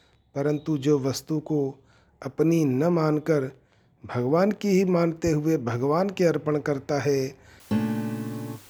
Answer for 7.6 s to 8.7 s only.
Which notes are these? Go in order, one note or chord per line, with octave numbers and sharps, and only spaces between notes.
A#2 C#3 A3 D4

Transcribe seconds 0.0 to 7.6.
परंतु जो वस्तु को अपनी न मानकर भगवान की ही मानते हुए भगवान के अर्पण करता है,